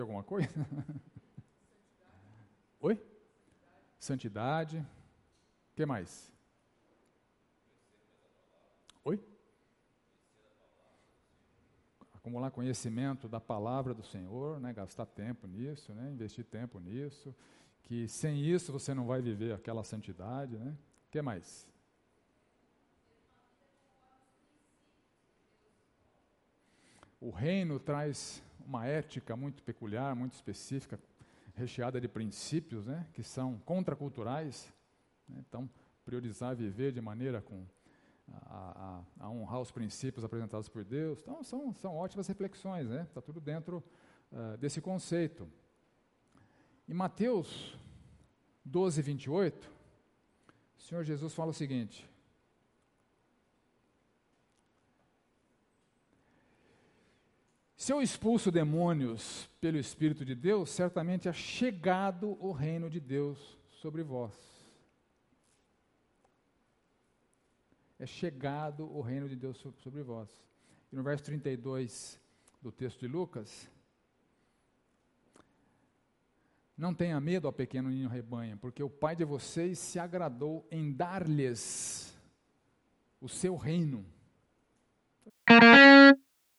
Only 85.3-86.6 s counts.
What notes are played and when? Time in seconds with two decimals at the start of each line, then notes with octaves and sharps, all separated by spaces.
85.50 A#3
85.62 A#3
85.73 C#4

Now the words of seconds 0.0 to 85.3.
alguma coisa? Oi? Santidade. O que mais? Oi? Acumular conhecimento da palavra do Senhor, né? gastar tempo nisso, né? investir tempo nisso. Que sem isso você não vai viver aquela santidade. Né? O que mais? O reino traz uma ética muito peculiar, muito específica, recheada de princípios né, que são contraculturais. Né, então, priorizar viver de maneira com a, a, a, honrar os princípios apresentados por Deus. Então, são, são ótimas reflexões, né? Está tudo dentro uh, desse conceito. Em Mateus 12, 28, o Senhor Jesus fala o seguinte: Se eu expulso demônios pelo Espírito de Deus, certamente é chegado o reino de Deus sobre vós. É chegado o reino de Deus sobre vós. E no verso 32 do texto de Lucas, não tenha medo, ó pequeno ninho rebanho, porque o Pai de vocês se agradou em dar-lhes o seu reino. Então